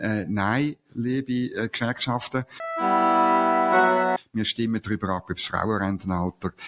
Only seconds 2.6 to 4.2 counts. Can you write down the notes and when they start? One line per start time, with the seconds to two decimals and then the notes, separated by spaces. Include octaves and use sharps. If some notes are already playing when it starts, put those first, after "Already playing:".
Already playing: E5
2.77 G3 B3 E4
3.72 F#3 B3 F#4 F#5
3.83 E5
3.95 E5